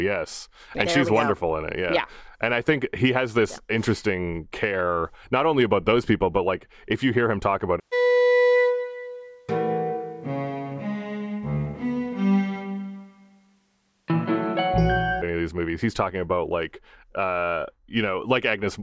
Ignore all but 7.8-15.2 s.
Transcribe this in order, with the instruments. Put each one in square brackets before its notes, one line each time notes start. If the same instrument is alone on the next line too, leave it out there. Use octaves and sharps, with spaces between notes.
[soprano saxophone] B4
[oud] E3 G3 A3 [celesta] A#4 F#5
[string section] C#3
G#3
D2
B3
G3
[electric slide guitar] A#2 E3
F#3 A3 E4
C#5 F#5
[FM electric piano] A#1 E3 F#4
G6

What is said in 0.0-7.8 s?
Yes, and there she's wonderful go. in it. Yeah. Yeah. And I think he has this yeah. interesting care, not only about those people, but like if you hear him talk about